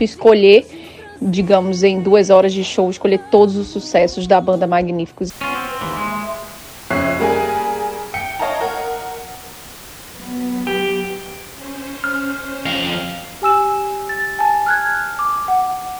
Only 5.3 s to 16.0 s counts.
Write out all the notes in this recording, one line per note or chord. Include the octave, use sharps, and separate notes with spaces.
B3 C#4 F4
C4
B4
D#2 E3 C6
G#3
E5
F2 C#3 C#5 E5 F#6 C7
G3 A#3 G#4 G#5
G5 C#7
C#5 D#5 F5 G5 A5 A#5
A#4 F#5
F#3 B3
G4
C#4 C5
F6
F2 F5
G4 G#5 E6 E7
A6
G#5 A5
F6 F#6 G#6
D6
F#5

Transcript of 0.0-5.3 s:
escolher, digamos, em duas horas de show, escolher todos os sucessos da banda Magníficos